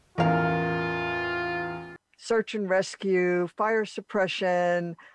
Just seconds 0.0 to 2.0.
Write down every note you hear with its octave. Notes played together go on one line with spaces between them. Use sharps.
A1 E2 F4 A#4 F5